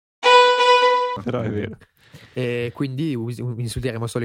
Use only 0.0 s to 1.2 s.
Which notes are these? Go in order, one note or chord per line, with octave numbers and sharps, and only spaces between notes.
B4
B4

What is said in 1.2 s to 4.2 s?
Però è vero. E quindi us- insulteremo solo